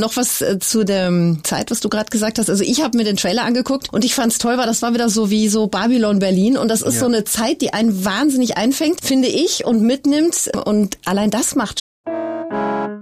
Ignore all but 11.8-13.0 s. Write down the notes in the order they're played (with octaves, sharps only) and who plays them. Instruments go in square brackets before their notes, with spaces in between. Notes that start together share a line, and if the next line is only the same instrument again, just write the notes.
[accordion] A#2 A#3 D#4 [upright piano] E4
[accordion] C#3 F#3 C#4 E4 [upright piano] G#3